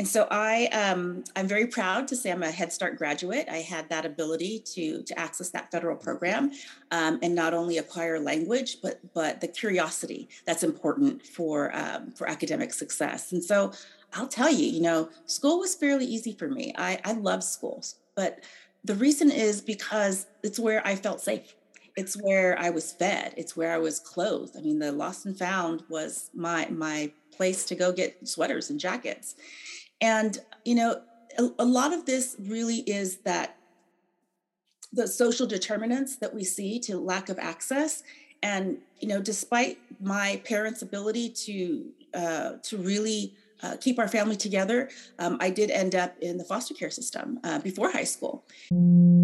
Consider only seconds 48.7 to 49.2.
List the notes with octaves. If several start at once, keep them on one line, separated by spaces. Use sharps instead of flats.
F3